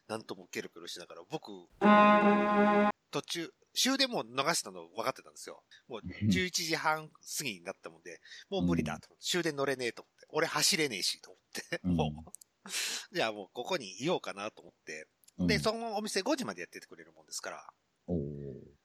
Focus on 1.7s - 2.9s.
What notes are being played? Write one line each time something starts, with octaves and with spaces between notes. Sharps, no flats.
G#3
G#3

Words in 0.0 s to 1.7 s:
なんともケロケロしながら、僕、